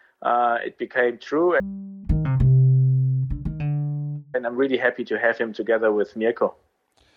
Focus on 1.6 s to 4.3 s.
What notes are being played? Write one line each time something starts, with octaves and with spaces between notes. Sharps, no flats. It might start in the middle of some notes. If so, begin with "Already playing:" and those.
Already playing: G3
D#3
C3
C3
D3
D#3
D3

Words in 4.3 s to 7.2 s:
And I'm really happy to have him together with Mirko